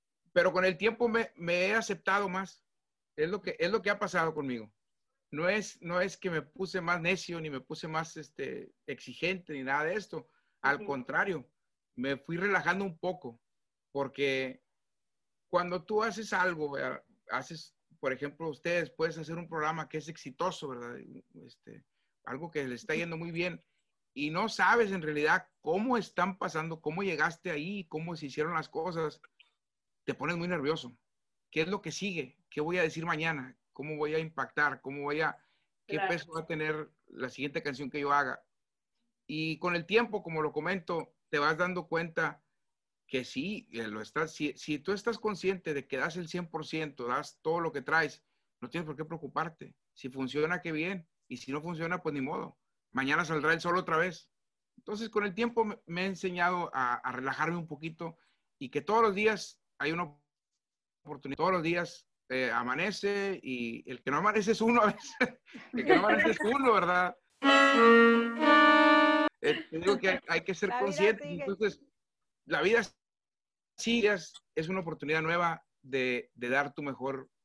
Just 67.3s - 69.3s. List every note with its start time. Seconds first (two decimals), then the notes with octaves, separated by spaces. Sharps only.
67.43 C#4 E5
67.75 A#3
68.38 D4 D#4